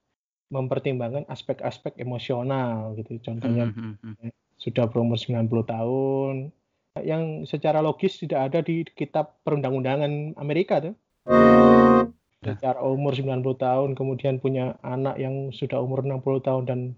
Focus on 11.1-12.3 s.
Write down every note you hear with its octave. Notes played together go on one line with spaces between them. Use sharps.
E2 C#3 A#3 F#4 C5 D#5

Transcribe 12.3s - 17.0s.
Ya. Secara umur 90 tahun kemudian punya anak yang sudah umur 60 tahun dan